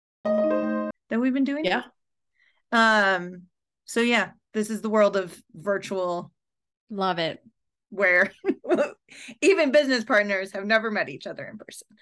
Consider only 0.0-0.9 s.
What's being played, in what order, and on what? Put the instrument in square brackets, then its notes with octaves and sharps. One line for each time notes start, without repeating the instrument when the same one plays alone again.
[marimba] A3 [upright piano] D#5
[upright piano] D#5
[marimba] D#4
[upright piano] C5
[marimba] A3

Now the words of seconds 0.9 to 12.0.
that we've been doing. it? Yeah. Um. So yeah, this is the world of virtual, Love it. where even business partners have never met each other in person.